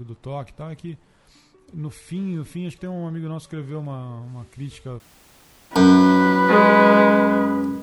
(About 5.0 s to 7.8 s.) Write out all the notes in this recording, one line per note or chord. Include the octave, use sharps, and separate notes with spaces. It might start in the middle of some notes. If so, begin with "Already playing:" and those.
F#2 B4
G#3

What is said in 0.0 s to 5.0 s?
do toque e tal, é que no fim, no fim, acho que tem um amigo nosso que escreveu uma, uma crítica